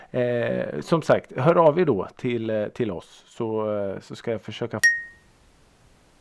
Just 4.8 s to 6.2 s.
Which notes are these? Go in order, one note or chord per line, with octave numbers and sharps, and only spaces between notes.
A#6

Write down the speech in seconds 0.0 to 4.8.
Eh, som sagt, hör av er då till, till oss så, så ska jag försöka